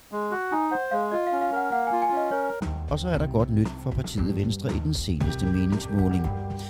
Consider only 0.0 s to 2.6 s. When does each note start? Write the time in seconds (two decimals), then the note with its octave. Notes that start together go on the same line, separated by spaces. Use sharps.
0.12 G#3
0.31 F#4
0.52 D#4 G#5
0.71 C5 F#5
0.91 G#3 F5
1.12 F4 D#5
1.27 F5
1.32 C#4
1.41 F5
1.52 A#4 F#5
1.72 A#3 F#5
1.87 G#5
1.92 F4
2.02 G#5
2.12 C#4
2.17 D#5
2.31 A#4 C#5